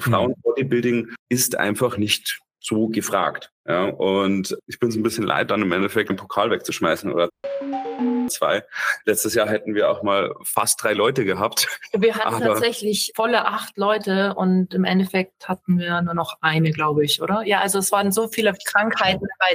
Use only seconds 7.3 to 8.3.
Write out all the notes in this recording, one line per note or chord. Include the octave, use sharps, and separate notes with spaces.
C#5
C#4
G5
A#4
B3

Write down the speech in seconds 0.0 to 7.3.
Frauen-Bodybuilding ist einfach nicht so gefragt. Ja, und ich bin so ein bisschen leid, dann im Endeffekt einen Pokal wegzuschmeißen oder